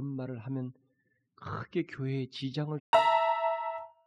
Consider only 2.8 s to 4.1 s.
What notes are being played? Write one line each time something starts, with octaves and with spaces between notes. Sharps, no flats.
E5 A5 A#5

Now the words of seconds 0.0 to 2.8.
말을 하면 크게 교회에 지장을